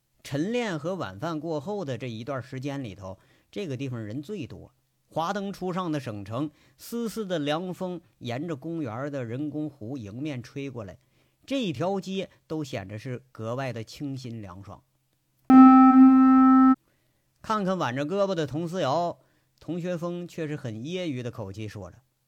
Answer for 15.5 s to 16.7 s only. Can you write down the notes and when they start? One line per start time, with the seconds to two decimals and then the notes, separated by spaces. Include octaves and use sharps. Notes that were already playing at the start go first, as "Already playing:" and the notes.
Already playing: C4
15.92 C4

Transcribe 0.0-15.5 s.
晨练和晚饭过后的这一段时间里头，这个地方人最多。华灯初上的省城，丝丝的凉风沿着公园的人工湖迎面吹过来，这一条街都显得是格外的清新凉爽。